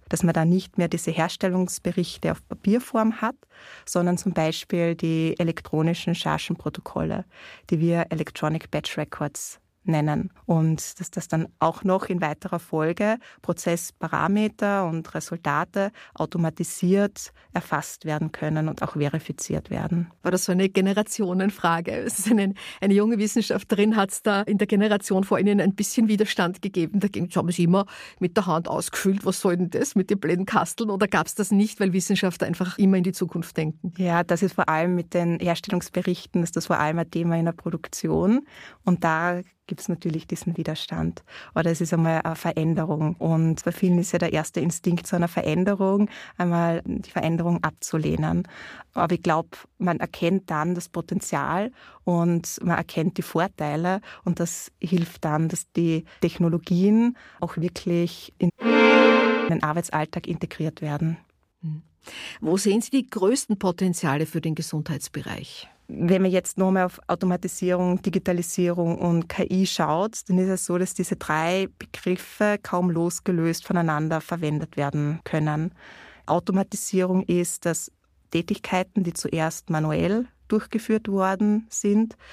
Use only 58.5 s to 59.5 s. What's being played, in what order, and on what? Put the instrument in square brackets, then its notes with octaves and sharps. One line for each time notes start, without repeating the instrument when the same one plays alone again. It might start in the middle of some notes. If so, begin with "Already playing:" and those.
[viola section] A#3 C4 D4 A4 A#4 C5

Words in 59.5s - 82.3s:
den Arbeitsalltag integriert werden. Hm. Wo sehen Sie die größten Potenziale für den Gesundheitsbereich? Wenn man jetzt nochmal auf Automatisierung, Digitalisierung und KI schaut, dann ist es so, dass diese drei Begriffe kaum losgelöst voneinander verwendet werden können. Automatisierung ist, dass Tätigkeiten, die zuerst manuell durchgeführt worden sind,